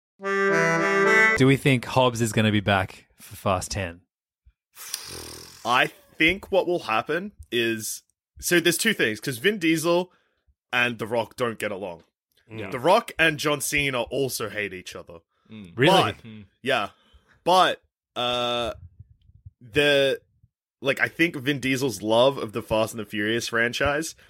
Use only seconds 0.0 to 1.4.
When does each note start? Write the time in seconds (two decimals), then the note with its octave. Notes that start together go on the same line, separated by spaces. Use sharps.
0.22 G3
0.50 E3
0.78 G3
1.06 A3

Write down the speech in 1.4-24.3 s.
Do we think Hobbs is going to be back for Fast Ten? I think what will happen is so there's two things because Vin Diesel and The Rock don't get along. Yeah. The Rock and John Cena also hate each other. Really? But, yeah, but uh, the like I think Vin Diesel's love of the Fast and the Furious franchise